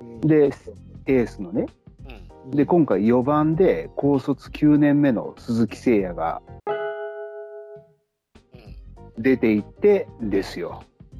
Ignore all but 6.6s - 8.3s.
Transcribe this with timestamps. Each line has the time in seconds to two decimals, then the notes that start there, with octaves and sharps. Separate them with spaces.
6.67 G#4 E5 F#6